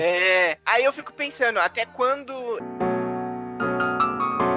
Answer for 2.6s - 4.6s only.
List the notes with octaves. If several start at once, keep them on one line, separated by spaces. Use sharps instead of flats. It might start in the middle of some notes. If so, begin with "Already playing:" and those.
Already playing: B2 F#3 A3 C#4
B2 F#3 A3 C#4
B2 F#3 A3 C#4 D#6 F6
D#6 F6
D6 E6
C#6 D#6
D#6
B2 F#3 A3 C#4 C6 D6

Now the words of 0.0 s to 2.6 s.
É, aí eu fico pensando, até quando.